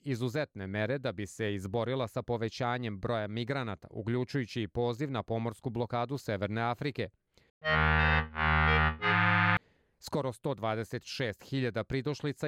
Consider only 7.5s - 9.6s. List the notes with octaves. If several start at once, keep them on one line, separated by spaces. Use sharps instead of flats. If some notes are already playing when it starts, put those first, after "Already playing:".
D#2 D#3 D#5
C5
D#2 D#3
A#4
G#2 F3 G#4